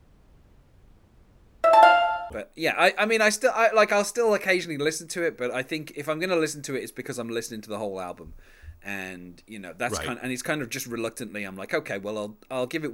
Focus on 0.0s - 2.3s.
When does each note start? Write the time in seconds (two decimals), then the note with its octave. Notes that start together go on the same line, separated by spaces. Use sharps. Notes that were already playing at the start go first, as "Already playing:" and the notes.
1.64 E5
1.73 A5
1.83 F5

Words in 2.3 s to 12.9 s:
But yeah, I, I mean, I still, I like, I'll still occasionally listen to it, but I think if I'm going to listen to it, it's because I'm listening to the whole album, and you know, that's Right. kind, and he's kind of just reluctantly, I'm like, okay, well, I'll, I'll give it